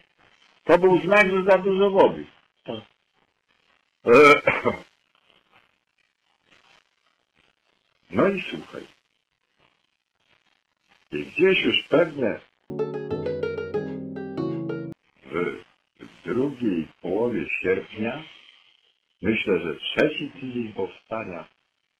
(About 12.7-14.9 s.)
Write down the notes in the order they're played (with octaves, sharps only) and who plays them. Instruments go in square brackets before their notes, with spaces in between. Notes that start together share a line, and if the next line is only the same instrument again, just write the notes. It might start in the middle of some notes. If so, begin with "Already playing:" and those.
Already playing: [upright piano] D3 F#3 A3 C#4
[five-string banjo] A4
G#4
[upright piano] F#2 D#3 G#3 B3 [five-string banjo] A4
[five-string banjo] B4
A#4
A#4
[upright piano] D#3 G3 C4 [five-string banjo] G#4
[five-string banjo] G4
[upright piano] C#3 E3 A3 C#4 E4 [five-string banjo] F#4
[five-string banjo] A#4